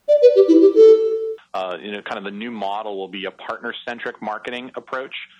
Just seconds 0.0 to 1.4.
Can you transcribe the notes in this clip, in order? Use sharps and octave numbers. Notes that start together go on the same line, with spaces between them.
D5
B4
G4
E4
G4
A4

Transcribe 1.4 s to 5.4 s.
uh, you know, kind of the new model will be a partner-centric marketing approach.